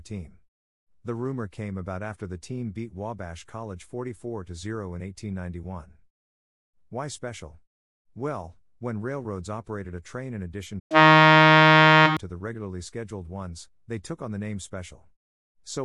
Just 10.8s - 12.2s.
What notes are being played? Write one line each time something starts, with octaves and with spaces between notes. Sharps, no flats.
D#3